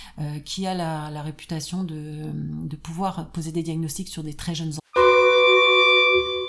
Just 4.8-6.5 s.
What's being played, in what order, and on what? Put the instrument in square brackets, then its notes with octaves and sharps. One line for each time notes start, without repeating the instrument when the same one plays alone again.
[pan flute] F#4 [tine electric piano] B4 C6 [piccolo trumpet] D6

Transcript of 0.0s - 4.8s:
qui a la, la réputation de, de pouvoir poser des diagnostics sur des très jeunes